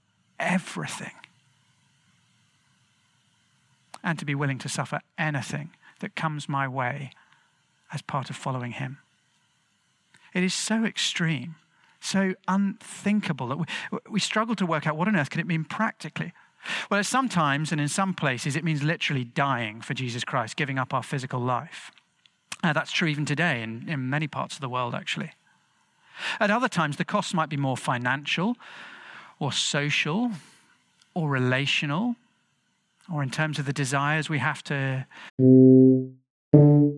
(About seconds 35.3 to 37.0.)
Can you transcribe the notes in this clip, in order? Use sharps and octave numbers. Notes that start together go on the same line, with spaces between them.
C3
D3